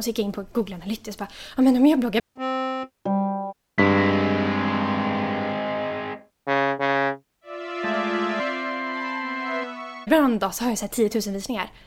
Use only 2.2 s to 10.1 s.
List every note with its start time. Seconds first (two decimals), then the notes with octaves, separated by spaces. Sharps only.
2.38 C4
3.05 G3
3.78 G2 G#3 C4 B6
6.47 C#3
6.80 C#3
7.41 F4 D5 E5
7.84 G#3 A3
8.40 C4 C6
8.78 A5 B5
9.19 B3 E5
9.61 C#6